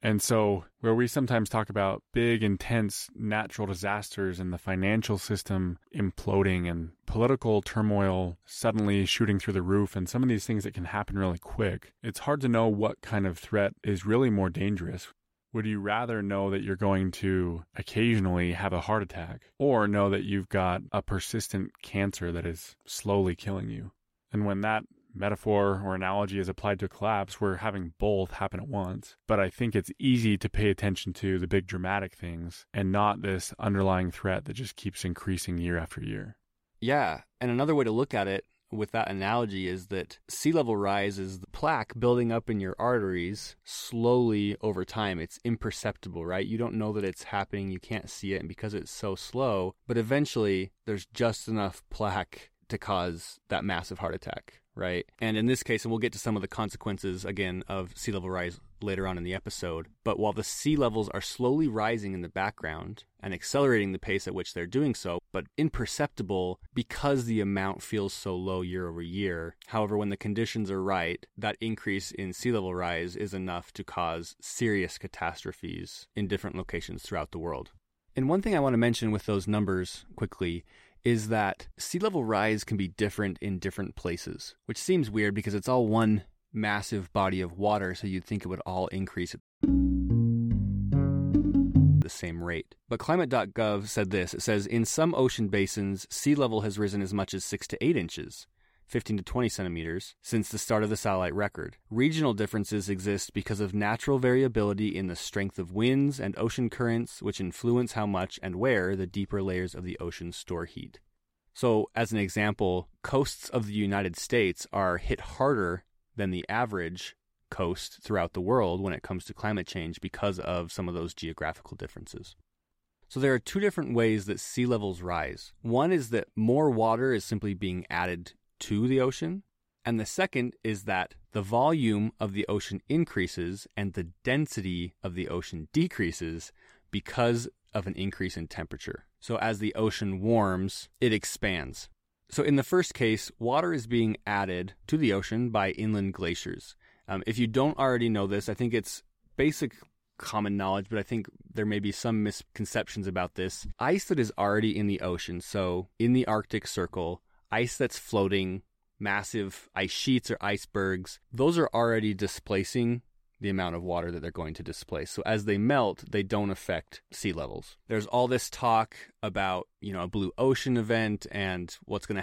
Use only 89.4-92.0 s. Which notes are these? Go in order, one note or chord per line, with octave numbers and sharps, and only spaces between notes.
D4
B1 C#4
A#2
G1
F#2 C#3
F#1 D4
D4
C#4
F#2 D3 C4